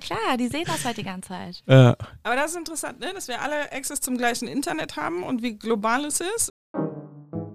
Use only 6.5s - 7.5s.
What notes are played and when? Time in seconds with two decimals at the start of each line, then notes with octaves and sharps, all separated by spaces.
6.74 D#3 E3 G3 C4 C#4 D#4
6.91 D3
7.33 G#2 E3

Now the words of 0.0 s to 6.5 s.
Klar, die sehen das halt die ganze Zeit. Ja. Aber das ist interessant, ne? dass wir alle Access zum gleichen Internet haben und wie global es ist.